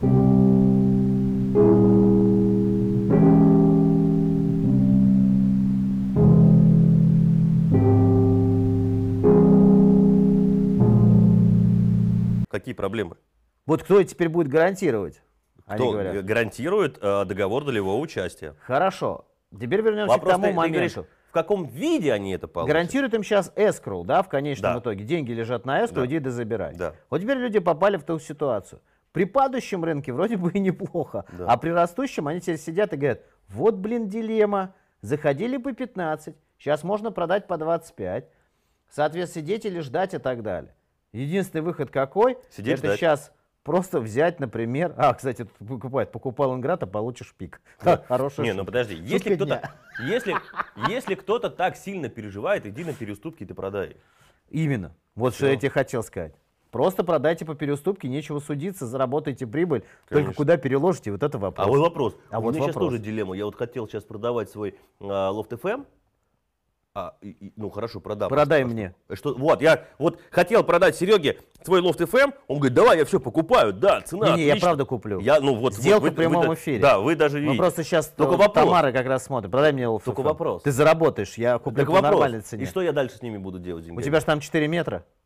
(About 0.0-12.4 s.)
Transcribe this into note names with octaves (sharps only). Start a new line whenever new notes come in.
C#2 C3 G3 C4 G4
A#2 G3 C4 E4 G#4
E3 G#3 C#4 G4
C#2 C3 G3 C4
E2 C3 E3 G#3
G#2 F3 C4 G4
E3 G3 C4 F4 G#4
C2 A#2 F3 G#3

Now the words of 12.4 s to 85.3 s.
Какие проблемы? Вот кто теперь будет гарантировать? Кто говорят. гарантирует э, договор долевого участия? Хорошо. Теперь вернемся Вопрос, к тому ты- ты говоришь, моменту. в каком виде они это получат? Гарантирует им сейчас escrow, да, в конечном Да. итоге. Деньги лежат на escrow, Да. иди да забирай. Да. Вот теперь люди попали в ту ситуацию. При падающем рынке вроде бы и неплохо, Да. а при растущем они теперь сидят и говорят, вот, блин, дилемма, заходили по 15, сейчас можно продать по 25, соответственно, сидеть или ждать и так далее. Единственный выход какой? Сидеть, Это ждать. сейчас просто взять, например, а, кстати, покупает, покупал Инград, а получишь пик. Хорошая Не, ну подожди, если кто-то, если, если кто-то так сильно переживает, иди на переуступки и ты продай. Именно. Вот что я тебе хотел сказать. Просто продайте по переуступке, нечего судиться, заработайте прибыль. Только Конечно. куда переложите, вот это вопрос. А вот вопрос. А У вот меня сейчас вопрос. тоже дилемма. Я вот хотел сейчас продавать свой а, лофт FM. А, и- и- ну хорошо, продам. Продай мне. Что, вот, я вот хотел продать Сереге свой лофт FM, он говорит, давай, я все покупаю, да, цена Не-не, я отлично». правда куплю. Я, ну вот, Сделку вот в прямом да- эфире. Да, вы даже Мы видите. просто сейчас Только э, вопрос. Тамара как раз смотрит. Продай мне LFF. Только вопрос. Ты заработаешь, я куплю по нормальной цене. И что я дальше с ними буду делать, У деньгами? тебя же там 4 метра